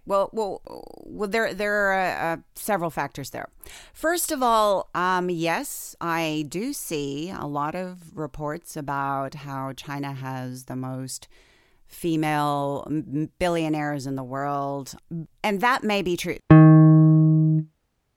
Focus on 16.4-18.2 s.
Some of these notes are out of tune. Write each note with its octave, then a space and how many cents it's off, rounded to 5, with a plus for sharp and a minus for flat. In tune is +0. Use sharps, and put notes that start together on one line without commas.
D#3 +15